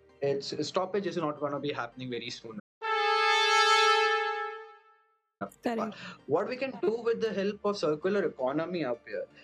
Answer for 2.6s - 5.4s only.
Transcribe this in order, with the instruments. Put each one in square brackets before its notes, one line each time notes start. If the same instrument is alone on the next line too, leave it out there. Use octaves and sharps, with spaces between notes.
[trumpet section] G#4 A4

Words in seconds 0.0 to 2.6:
its stoppage is not going to be happening very soon.